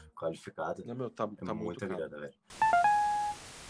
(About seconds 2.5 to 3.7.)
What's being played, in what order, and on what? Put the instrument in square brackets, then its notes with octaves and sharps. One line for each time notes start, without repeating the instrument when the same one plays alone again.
[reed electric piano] A5
F5
G#5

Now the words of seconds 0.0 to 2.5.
qualificado. Não, meu, tá, é tá muita muito grana, velho.